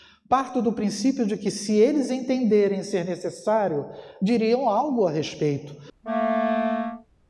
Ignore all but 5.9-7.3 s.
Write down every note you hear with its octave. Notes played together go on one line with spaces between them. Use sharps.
A3 A#3